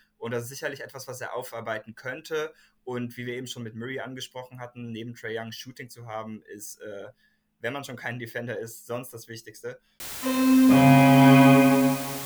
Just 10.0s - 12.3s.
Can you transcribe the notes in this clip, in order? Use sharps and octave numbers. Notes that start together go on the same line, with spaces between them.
C4 C5
C#3 G#3 C#4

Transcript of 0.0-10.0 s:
Und das ist sicherlich etwas, was er aufarbeiten könnte. Und wie wir eben schon mit Murray angesprochen hatten, neben Trey Young Shooting zu haben, ist, äh, wenn man schon kein Defender ist, sonst das Wichtigste.